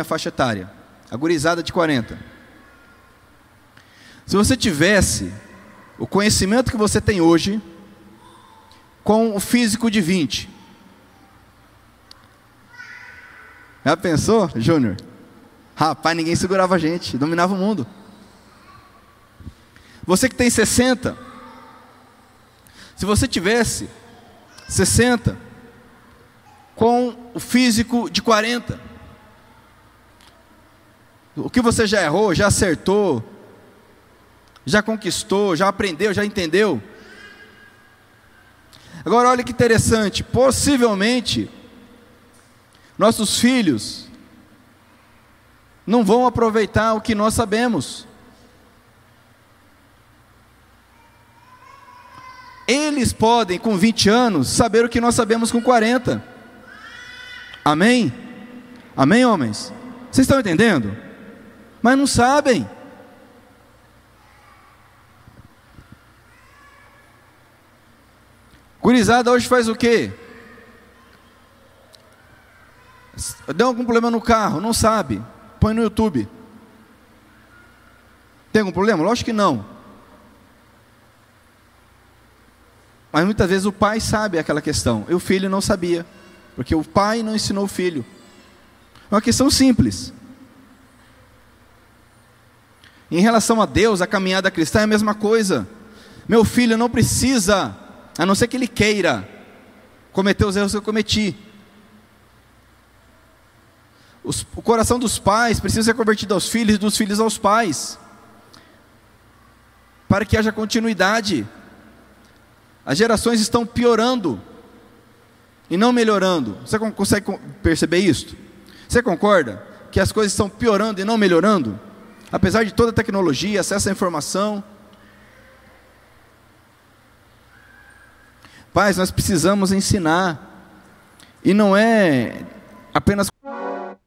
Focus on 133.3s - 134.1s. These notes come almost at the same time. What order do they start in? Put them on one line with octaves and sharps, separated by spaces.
C#4 A#3 B4 F#4 G3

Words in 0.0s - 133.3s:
faixa etária, a gurizada de 40. Se você tivesse o conhecimento que você tem hoje, com o físico de 20. Já pensou, Júnior? Rapaz, ninguém segurava a gente, dominava o mundo. Você que tem 60, se você tivesse 60 com o físico de 40, o que você já errou, já acertou, já conquistou, já aprendeu, já entendeu, Agora olha que interessante, possivelmente nossos filhos não vão aproveitar o que nós sabemos. Eles podem, com 20 anos, saber o que nós sabemos com 40. Amém? Amém, homens? Vocês estão entendendo? Mas não sabem. Gurizada hoje faz o quê? Deu algum problema no carro, não sabe. Põe no YouTube. Tem algum problema? Lógico que não. Mas muitas vezes o pai sabe aquela questão, e o filho não sabia, porque o pai não ensinou o filho. É uma questão simples. Em relação a Deus, a caminhada cristã é a mesma coisa. Meu filho não precisa a não ser que ele queira cometer os erros que eu cometi. Os, o coração dos pais precisa ser convertido aos filhos e dos filhos aos pais, para que haja continuidade. As gerações estão piorando e não melhorando. Você consegue perceber isso? Você concorda que as coisas estão piorando e não melhorando? Apesar de toda a tecnologia, acesso à informação, Pais, nós precisamos ensinar. E não é apenas